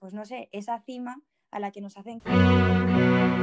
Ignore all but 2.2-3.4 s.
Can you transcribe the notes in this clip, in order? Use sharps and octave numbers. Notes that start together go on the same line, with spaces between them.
F#2 F#3 B3
B2 F#3 B3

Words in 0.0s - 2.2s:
pues no sé, esa cima a la que nos hacen